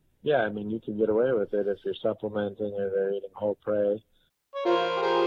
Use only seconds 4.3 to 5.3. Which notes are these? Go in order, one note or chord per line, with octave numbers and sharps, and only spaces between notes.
C#5
F4 A#4 C5
G4
G#4 A#4 C5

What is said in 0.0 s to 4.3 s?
yeah, I mean, you can get away with it if you're supplementing or they're eating whole prey,